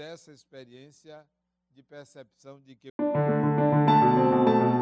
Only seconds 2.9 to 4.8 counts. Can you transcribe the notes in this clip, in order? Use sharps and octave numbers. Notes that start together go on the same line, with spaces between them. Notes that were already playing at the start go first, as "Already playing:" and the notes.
D4
D3
A3
D3
D4
D3
A3 A5
B2
C4
B2
A3 A5
B2